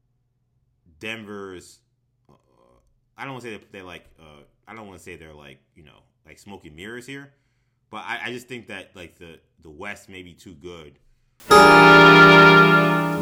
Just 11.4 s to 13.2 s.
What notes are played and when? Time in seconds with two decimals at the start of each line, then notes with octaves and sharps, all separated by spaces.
11.51 E3 G3 D4 F4 G#4 A#4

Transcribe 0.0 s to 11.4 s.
Denver's. Uh, I don't want to say they're like. Uh, I don't want to say they're like you know like smoky mirrors here, but I, I just think that like the the West may be too good